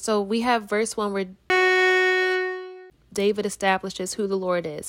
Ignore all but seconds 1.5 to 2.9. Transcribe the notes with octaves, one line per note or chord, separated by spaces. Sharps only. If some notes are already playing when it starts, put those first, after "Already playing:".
Already playing: F#4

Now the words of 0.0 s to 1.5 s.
So, we have verse 1 where